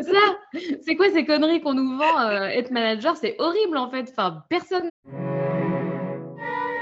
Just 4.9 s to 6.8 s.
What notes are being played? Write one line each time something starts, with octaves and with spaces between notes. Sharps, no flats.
C#3 E3 F#3 B3
D4 A#4 B4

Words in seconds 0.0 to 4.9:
ça. C'est quoi ces conneries qu'on nous vend euh, être manager? C'est horrible en fait. Enfin, personne